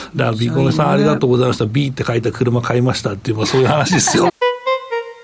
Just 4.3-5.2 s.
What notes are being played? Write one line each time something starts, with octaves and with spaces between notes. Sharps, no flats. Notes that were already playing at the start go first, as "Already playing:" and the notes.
B4
C5
A#4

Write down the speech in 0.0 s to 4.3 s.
だから、ビコメさんありがとうございました、B って書いた車買いましたっていう、まあ、そういう話ですよ。